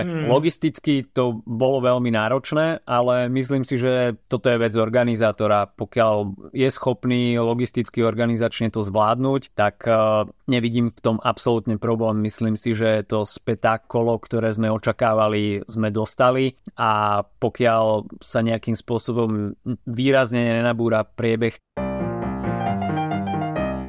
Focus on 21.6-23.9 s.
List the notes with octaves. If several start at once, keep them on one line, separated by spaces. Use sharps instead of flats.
C2 D5
A#2 F3
C2
A#2 F3
G5
G2 F5
F5
D#3
G5
G2 F5
G5
D#3
F5
C2 D#5